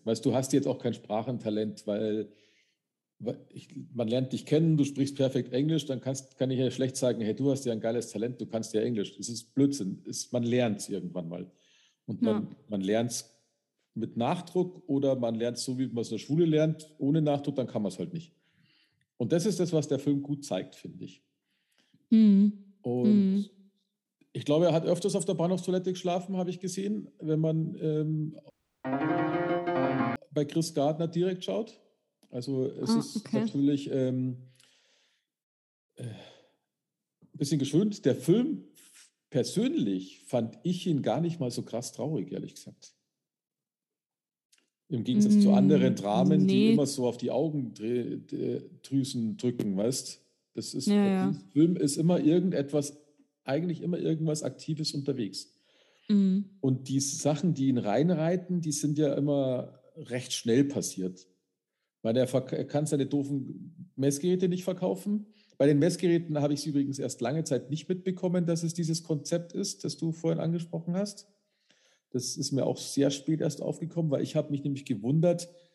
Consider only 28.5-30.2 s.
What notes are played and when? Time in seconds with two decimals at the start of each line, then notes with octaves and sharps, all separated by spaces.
28.85 C3
28.92 C#3
29.01 D#3
29.09 F3
29.18 D#3
29.33 F3
29.49 F3
29.67 F3
29.75 C3
29.83 C#3
29.91 C3
29.99 A#2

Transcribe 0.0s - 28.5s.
Weißt du, hast jetzt auch kein Sprachentalent, weil ich, man lernt dich kennen, du sprichst perfekt Englisch, dann kannst, kann ich ja schlecht sagen, hey, du hast ja ein geiles Talent, du kannst ja Englisch. Das ist Blödsinn. Es, man lernt es irgendwann mal. Und man, Ja. man lernt es mit Nachdruck oder man lernt es so, wie man es in der Schule lernt, ohne Nachdruck, dann kann man es halt nicht. Und das ist das, was der Film gut zeigt, finde ich. Hm. Und Mhm. ich glaube, er hat öfters auf der Bahnhofstoilette geschlafen, habe ich gesehen, wenn man ähm,